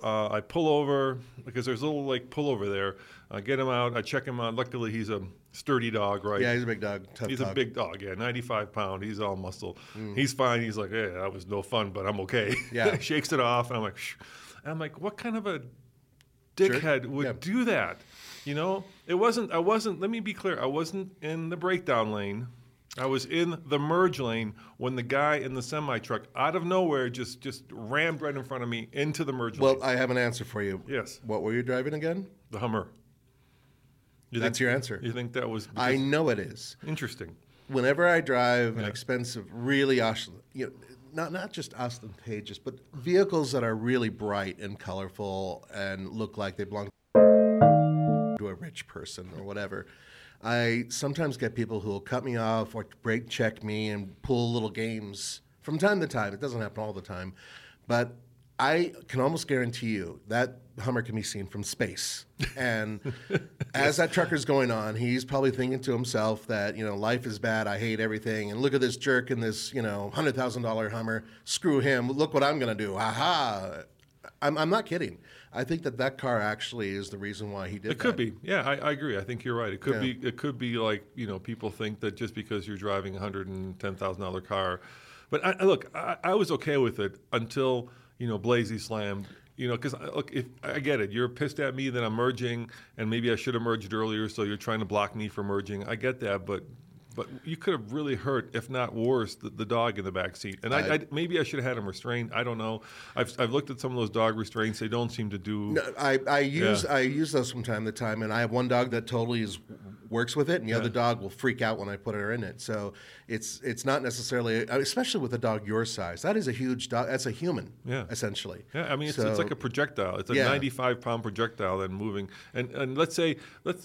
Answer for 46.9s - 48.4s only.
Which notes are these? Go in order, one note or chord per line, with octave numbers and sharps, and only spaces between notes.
A3 C5 D#5
D#3 D5 F5
A3